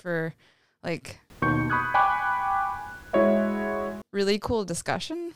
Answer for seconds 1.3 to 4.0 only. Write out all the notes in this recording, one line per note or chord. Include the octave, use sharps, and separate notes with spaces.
D#2 B2 C#6 G6 C#7
B5 C#6 D#6 F#6 G#6
G5 G#5 B5 C#6 D6 F#6
G#3 E4 F#4 C#5 D#5 E5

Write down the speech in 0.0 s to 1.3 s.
for like